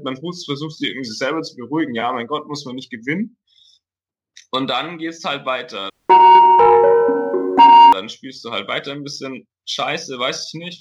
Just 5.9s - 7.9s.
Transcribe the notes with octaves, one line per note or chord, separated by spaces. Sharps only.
F#4 F#5 A#5
F#4
A#4 G#5 B5
C#5
C#4
F#4
C#4 F#5 A#5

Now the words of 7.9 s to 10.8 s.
Dann spielst du halt weiter ein bisschen Scheiße, weiß ich nicht.